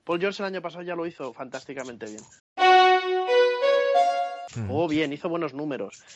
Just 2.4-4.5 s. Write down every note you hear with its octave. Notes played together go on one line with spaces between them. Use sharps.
F#4
B4
C#5
F5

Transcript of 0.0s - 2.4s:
Paul George el año pasado ya lo hizo fantásticamente bien.